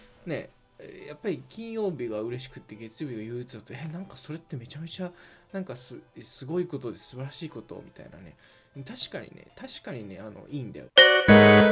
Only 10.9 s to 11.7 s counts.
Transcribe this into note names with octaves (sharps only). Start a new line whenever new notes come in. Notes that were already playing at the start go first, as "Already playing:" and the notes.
F#4 C5 D5 A#6
G#2 G#3 A3 A#4 B4 C#5 D#5 F#5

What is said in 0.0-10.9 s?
う、ね、やっぱり金曜日が嬉しくって月曜日が憂鬱だと、え、なんかそれってめちゃめちゃ、なんかす、ごいことで素晴らしいことみたいなね。確かにね、確かにね、あの、いいんだよ。